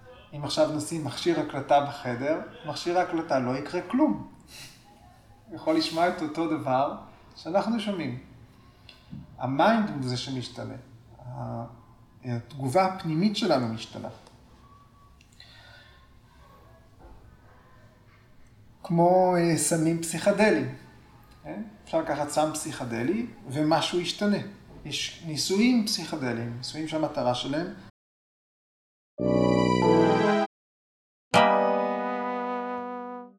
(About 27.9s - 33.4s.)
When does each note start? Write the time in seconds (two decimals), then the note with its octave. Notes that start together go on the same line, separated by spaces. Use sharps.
29.20 B1 C#4 D4 D5 B5 D7
29.82 E3 G#3 E4 A4 G5 A5
31.34 G3 A#3 B3 B4 D#5 G#5 B5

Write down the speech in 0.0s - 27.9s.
אם עכשיו נשים מכשיר הקלטה בחדר, מכשיר ההקלטה לא יקרה כלום. יכול לשמוע את אותו דבר שאנחנו שומעים. ה mind הוא זה שמשתנה. התגובה הפנימית שלנו משתנה. כמו אה, סמים פסיכדליים. כן? אפשר לקחת סם פסיכדלי ומשהו ישתנה. יש ניסויים פסיכדליים, ניסויים שהמטרה שלהם